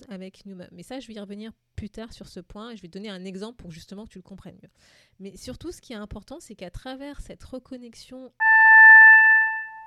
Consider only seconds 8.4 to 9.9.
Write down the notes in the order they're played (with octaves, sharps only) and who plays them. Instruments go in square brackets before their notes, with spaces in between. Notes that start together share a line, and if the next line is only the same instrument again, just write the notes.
[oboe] A5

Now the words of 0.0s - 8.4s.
avec nous-mêmes. Mais ça, je vais y revenir plus tard sur ce point. Je vais donner un exemple pour justement que tu le comprennes mieux. Mais surtout, ce qui est important, c'est qu'à travers cette reconnexion